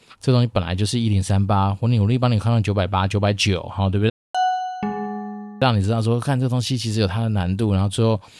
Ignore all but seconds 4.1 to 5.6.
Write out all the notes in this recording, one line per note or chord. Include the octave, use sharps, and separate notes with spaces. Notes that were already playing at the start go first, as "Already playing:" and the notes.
F#5
G#3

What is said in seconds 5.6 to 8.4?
让你知道说，看这东西其实有它的难度，然后最后